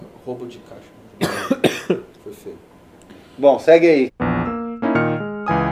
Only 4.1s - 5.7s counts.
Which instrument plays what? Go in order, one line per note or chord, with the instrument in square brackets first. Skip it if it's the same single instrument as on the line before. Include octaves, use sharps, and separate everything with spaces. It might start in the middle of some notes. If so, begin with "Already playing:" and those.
[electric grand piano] A#1 E2 B3
A#3 E6
A#3 C#4 D#4 E4
A#2 D#3 D#5 F6 C#7
G#3
C#2 E3 G#5 D#6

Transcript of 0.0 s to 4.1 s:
roubo de caixa. Foi feio. Bom, segue aí.